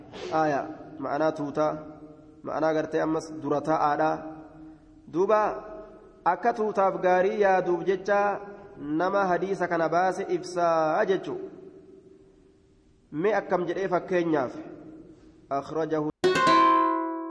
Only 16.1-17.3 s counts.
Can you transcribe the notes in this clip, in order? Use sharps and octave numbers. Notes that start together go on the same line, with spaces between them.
F#4
C5
E4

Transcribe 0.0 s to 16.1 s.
aaya ma'anaa tuutaa ma'anaa gartee ammas dura taa'aadha duuba akka tuutaaf gaarii yaaduuf jecha nama hadiisa kana baase ibsaa jechuudha mee akkam jedhee fakkeenyaaf. أخرجه